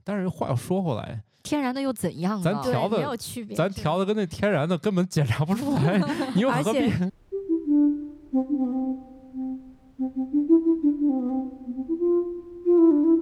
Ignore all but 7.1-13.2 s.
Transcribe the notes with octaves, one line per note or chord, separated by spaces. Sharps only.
G4
E4
D4
C4
D4
C4
B3
C4
C4
C4
C4
D4
E4
E4
D4
D4
C4
B3
C4
B3
C4
E4
F4
F4
E4
D4
E4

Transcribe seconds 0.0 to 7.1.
但是话又说回来，天然的又怎样？咱调的没有区别，咱调的跟那天然的根本检查不出来。你又何必？